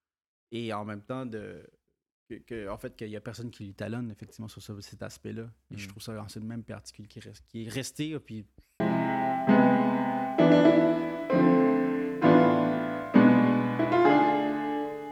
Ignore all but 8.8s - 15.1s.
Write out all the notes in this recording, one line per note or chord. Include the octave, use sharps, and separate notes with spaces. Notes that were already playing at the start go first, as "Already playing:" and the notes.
Already playing: C3 F3 G#3 E4
C3 G#3 B3
E3 B3 D4 E4
D4
E4
D3 F3 A3 C4
A2 E3 B3 D4 F4
B2 G#3 B3 D4
E4
F4
D3 A3 D4 G#4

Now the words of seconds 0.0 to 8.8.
et en même temps de que, que- en fait qu'il y a personne qui lui talonne effectivement sur ce- cet aspect-là. Et je Mm. trouve ça en fait même particulier qui, reste, qui est resté puis